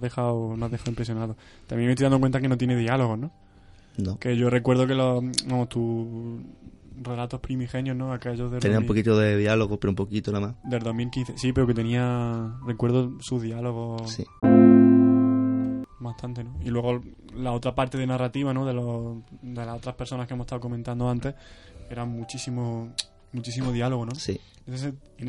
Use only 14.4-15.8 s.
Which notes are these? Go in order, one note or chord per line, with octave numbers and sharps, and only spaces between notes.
A2 C4 F4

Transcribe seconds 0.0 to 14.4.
dejado, nos has dejado impresionado. También me estoy dando cuenta que no tiene diálogos, ¿no? No. Que yo recuerdo que los, vamos, tus relatos primigenios, ¿no? Aquellos del, Tenía un 2000 poquito de diálogo, pero un poquito nada más. del 2015. Sí, pero que tenía, recuerdo sus diálogos Sí.